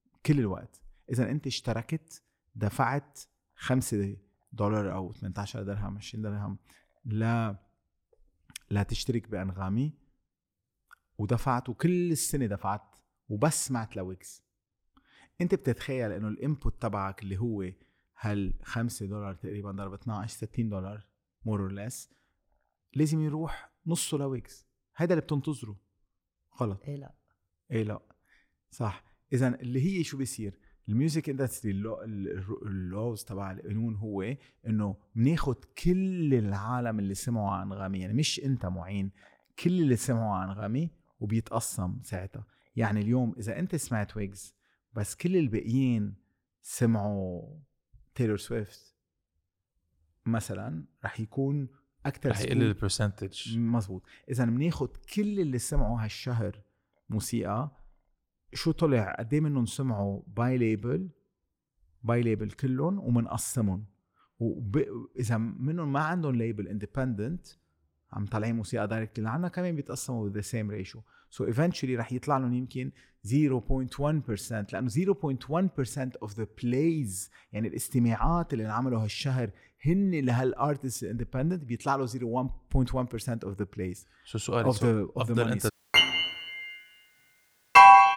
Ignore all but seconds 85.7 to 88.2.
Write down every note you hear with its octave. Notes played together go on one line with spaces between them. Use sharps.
C7 F7 F#7
G5 B5 C#6 C7 E7